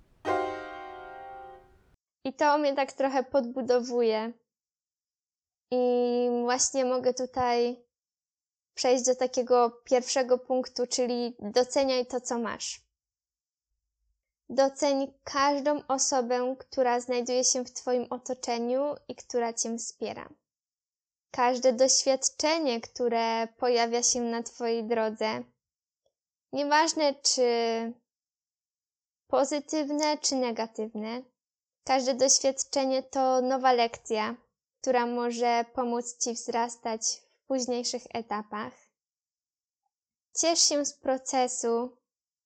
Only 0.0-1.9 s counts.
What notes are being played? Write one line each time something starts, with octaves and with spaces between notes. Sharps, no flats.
D#4 F#4 G4 C5 F5